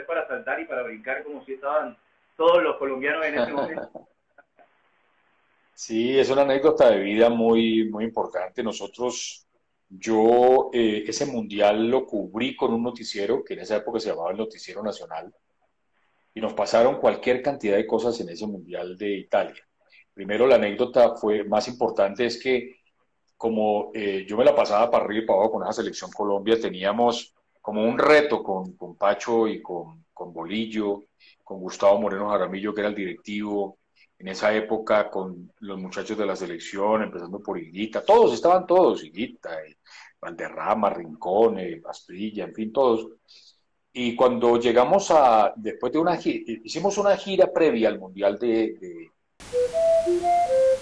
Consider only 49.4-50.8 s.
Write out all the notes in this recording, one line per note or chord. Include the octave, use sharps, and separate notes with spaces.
B4
E5
F4
F5
C5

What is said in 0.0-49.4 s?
para saltar y para brincar como si estaban todos los colombianos en ese momento. Sí, es una anécdota de vida muy, muy importante. Nosotros yo eh, ese mundial lo cubrí con un noticiero que en esa época se llamaba el Noticiero Nacional y nos pasaron cualquier cantidad de cosas en ese mundial de Italia. Primero la anécdota fue más importante es que como eh, yo me la pasaba para arriba y para abajo con esa selección Colombia, teníamos como un reto con, con Pacho y con, con Bolillo, con Gustavo Moreno Jaramillo, que era el directivo, en esa época con los muchachos de la selección, empezando por Higuita, todos estaban todos, Higuita, eh, Valderrama, Rincón, eh, en fin, todos. Y cuando llegamos a, después de una gira, hicimos una gira previa al Mundial de,